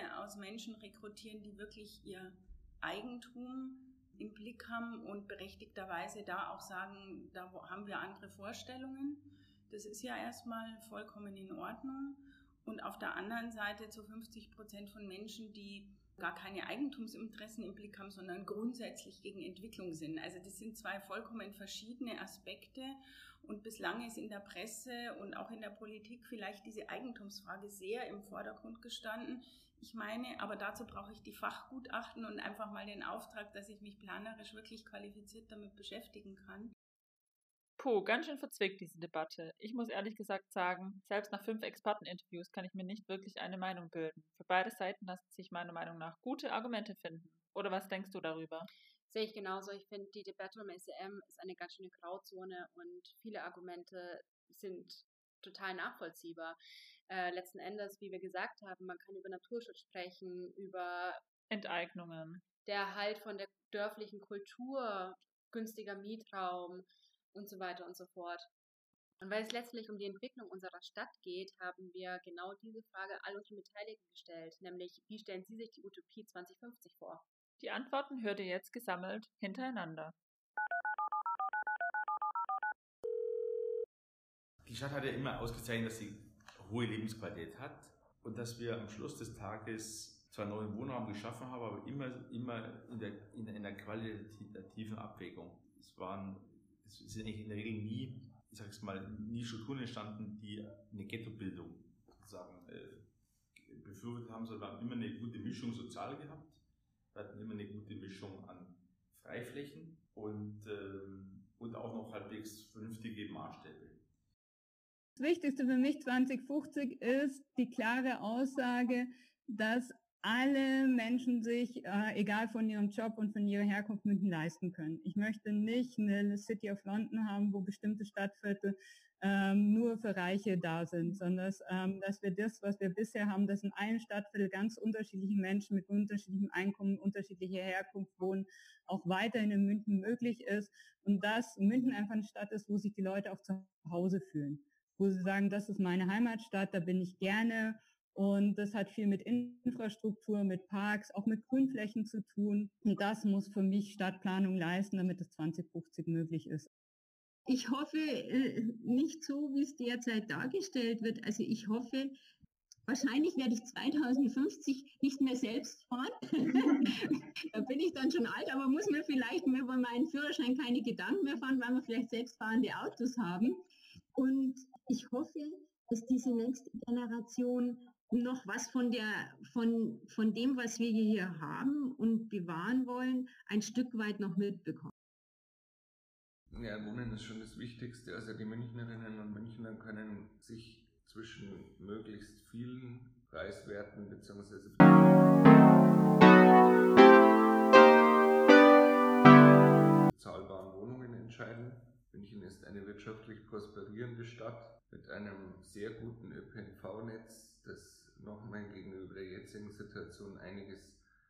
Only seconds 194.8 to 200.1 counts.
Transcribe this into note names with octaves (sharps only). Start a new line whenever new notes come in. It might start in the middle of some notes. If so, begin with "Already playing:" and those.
Already playing: D#3 F#3 A#3 C#4
D#3 F#3 A3 C4
F#3 B3 D#4 F#4 A4
A3 C4 E4 G4
A#3 D#4 G4 C5
B3 D4 G4 B4 D5
D3 G3 B3 E4 G4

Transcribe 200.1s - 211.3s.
bezahlbaren Wohnungen entscheiden. München ist eine wirtschaftlich prosperierende Stadt mit einem sehr guten ÖPNV-Netz, das nochmal gegenüber der jetzigen Situation einiges